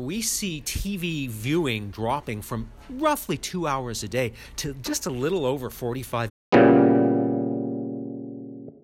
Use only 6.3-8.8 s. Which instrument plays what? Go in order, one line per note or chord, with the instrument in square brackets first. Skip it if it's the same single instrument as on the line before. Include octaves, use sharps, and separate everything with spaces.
[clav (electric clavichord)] A#2 C#3 E3 G3 B3